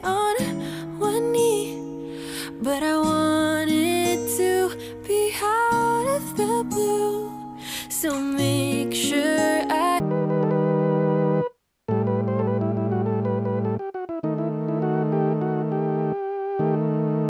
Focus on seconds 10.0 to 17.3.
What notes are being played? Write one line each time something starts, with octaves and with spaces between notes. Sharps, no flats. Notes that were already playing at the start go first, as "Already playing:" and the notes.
Already playing: D#3 G3
B4
B4
A4
B4
A2 G3 A4
B4
C5
A4
B4
E4
E4
F#4
A4
B4
B4
A4
G4
F#4
E4
D#3 A3 D#4
E4
E4
F#4
G4
F#4
G4
D#3 A3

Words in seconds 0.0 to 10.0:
on one knee. But I want it to be out of the blue. So make sure I